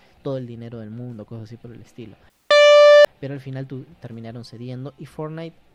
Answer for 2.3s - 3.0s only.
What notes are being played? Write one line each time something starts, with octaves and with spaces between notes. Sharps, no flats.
D5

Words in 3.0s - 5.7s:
Pero al final tu- terminaron cediendo y Fortnite